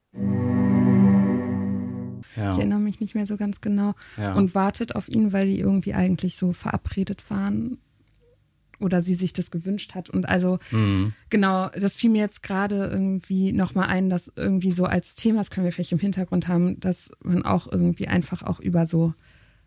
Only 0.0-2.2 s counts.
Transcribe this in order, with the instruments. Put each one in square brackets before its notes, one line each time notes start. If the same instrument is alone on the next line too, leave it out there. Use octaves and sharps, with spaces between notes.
[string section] G2 B2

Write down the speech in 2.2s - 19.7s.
Ja. Ich erinnere mich nicht mehr so ganz genau. Ja. Und wartet auf ihn, weil die irgendwie eigentlich so verabredet waren oder sie sich das gewünscht hat. Und also Mhm. genau, das fiel mir jetzt gerade irgendwie nochmal ein, dass irgendwie so als Thema, das können wir vielleicht im Hintergrund haben, dass man auch irgendwie einfach auch über so